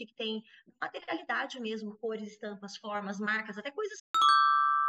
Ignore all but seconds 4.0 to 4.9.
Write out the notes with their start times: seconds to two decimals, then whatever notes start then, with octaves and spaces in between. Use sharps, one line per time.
4.14 E6
4.22 D6
4.29 G6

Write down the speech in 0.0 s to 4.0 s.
que tem materialidade mesmo, cores, estampas, formas, marcas, até coisas